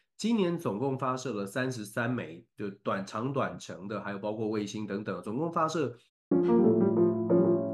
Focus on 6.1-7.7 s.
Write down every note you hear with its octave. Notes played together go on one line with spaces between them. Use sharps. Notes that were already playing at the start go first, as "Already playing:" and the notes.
F3 C#4
A#3
G3
A2 A3
G3
F3 E4
F3 C#4
G3
F3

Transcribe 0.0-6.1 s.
今年总共发射了三十三枚，就短长短程的，还有包括卫星等等，总共发射